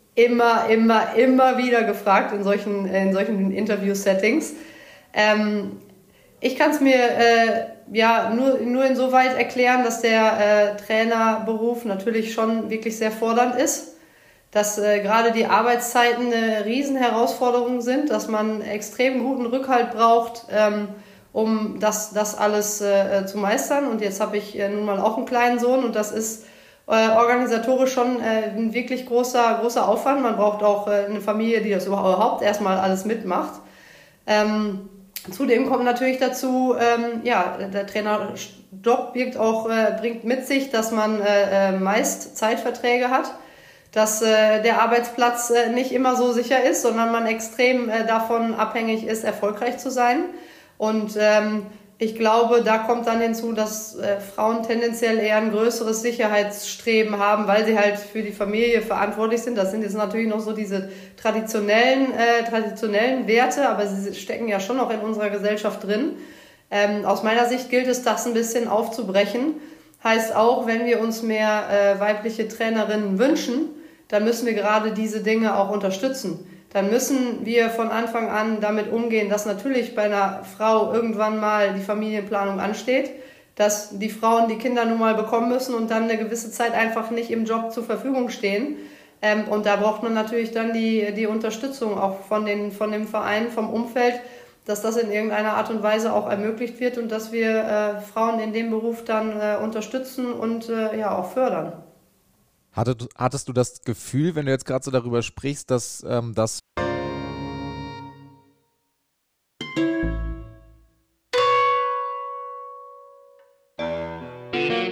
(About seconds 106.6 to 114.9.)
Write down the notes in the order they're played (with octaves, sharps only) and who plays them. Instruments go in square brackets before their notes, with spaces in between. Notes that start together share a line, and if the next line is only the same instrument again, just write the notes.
[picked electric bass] D2 G#2 G#3 [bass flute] C#3 [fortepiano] F4 C5 D5 [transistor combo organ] A#4
[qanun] C6
E4 C#5
[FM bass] A1
[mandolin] B4 C#5
[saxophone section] E2 [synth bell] D5
[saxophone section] B2
[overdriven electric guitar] D3 [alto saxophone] B3 [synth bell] F4
[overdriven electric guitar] F#3 [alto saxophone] A#3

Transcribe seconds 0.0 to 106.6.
immer, immer, immer wieder gefragt in solchen, in solchen Interview-Settings. Ähm, ich kann es mir äh, ja nur, nur insoweit erklären, dass der äh, Trainerberuf natürlich schon wirklich sehr fordernd ist, dass äh, gerade die Arbeitszeiten eine Riesenherausforderung sind, dass man extrem guten Rückhalt braucht, ähm, um das, das alles äh, zu meistern. Und jetzt habe ich äh, nun mal auch einen kleinen Sohn und das ist äh, organisatorisch schon äh, ein wirklich großer, großer Aufwand. Man braucht auch äh, eine Familie, die das überhaupt erstmal alles mitmacht. Ähm, zudem kommt natürlich dazu, ähm, ja, der Trainerjob birgt auch, äh, bringt mit sich, dass man äh, äh, meist Zeitverträge hat, dass äh, der Arbeitsplatz äh, nicht immer so sicher ist, sondern man extrem äh, davon abhängig ist, erfolgreich zu sein. Und ähm, ich glaube, da kommt dann hinzu, dass äh, Frauen tendenziell eher ein größeres Sicherheitsstreben haben, weil sie halt für die Familie verantwortlich sind. Das sind jetzt natürlich noch so diese traditionellen, äh, traditionellen Werte, aber sie stecken ja schon noch in unserer Gesellschaft drin. Ähm, aus meiner Sicht gilt es, das ein bisschen aufzubrechen. Heißt auch, wenn wir uns mehr äh, weibliche Trainerinnen wünschen, dann müssen wir gerade diese Dinge auch unterstützen dann müssen wir von Anfang an damit umgehen, dass natürlich bei einer Frau irgendwann mal die Familienplanung ansteht, dass die Frauen die Kinder nun mal bekommen müssen und dann eine gewisse Zeit einfach nicht im Job zur Verfügung stehen. Ähm, und da braucht man natürlich dann die, die Unterstützung auch von, den, von dem Verein, vom Umfeld, dass das in irgendeiner Art und Weise auch ermöglicht wird und dass wir äh, Frauen in dem Beruf dann äh, unterstützen und äh, ja auch fördern. Hattet, hattest du das Gefühl, wenn du jetzt gerade so darüber sprichst, dass ähm, das